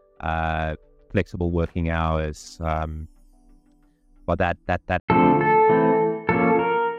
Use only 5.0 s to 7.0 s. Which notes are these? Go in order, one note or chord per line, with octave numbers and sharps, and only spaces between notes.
D3 F3 A3 C4 A4
A4
E3 A3 C4
F3 A#3 C#4 A4
A#4